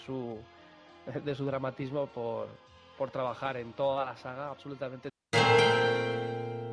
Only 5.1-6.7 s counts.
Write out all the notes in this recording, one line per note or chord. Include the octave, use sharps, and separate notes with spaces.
A#2 A3 C4 F5
G5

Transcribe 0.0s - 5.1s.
su, de su dramatismo por, por trabajar en toda la saga, absolutamente